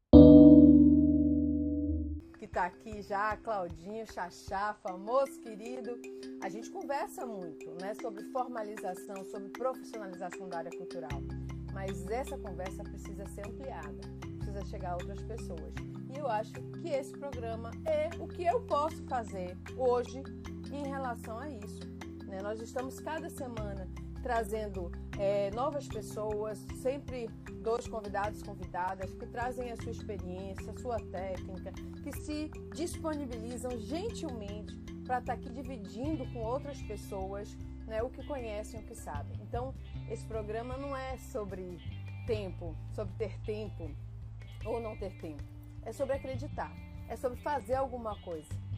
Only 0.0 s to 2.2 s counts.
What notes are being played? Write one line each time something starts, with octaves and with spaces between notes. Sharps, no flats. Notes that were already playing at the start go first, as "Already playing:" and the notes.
D#2 B3 D4 D#4